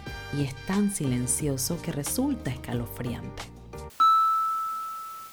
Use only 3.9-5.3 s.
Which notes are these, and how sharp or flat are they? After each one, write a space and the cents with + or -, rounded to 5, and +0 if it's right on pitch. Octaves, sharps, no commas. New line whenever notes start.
E6 -5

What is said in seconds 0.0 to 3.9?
y es tan silencioso que resulta escalofriante.